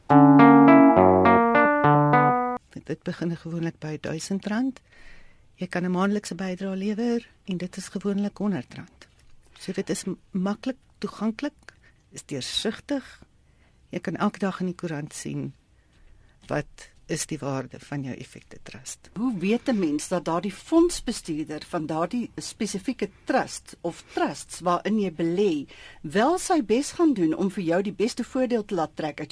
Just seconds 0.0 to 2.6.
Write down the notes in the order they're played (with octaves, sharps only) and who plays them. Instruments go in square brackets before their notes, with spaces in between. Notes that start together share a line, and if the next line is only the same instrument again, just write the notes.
[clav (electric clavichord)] D3 [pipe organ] C#4
[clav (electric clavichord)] A#3
E4
F#2
A#3
D4
D3
B3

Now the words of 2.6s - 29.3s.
Dit begin gewoonlik by R1000. Jy kan 'n maandelikse bydrae lewer en dit is gewoonlik R100. So dit is maklik toeganklik, is deursigtig. Jy kan elke dag in die koerant sien wat is die waarde van jou effekte trust. Hoe weet 'n mens dat daardie fondsbestuurder van daardie spesifieke trust of trusts waarin jy belê, wel sy bes gaan doen om vir jou die beste voordeel te laat trek uit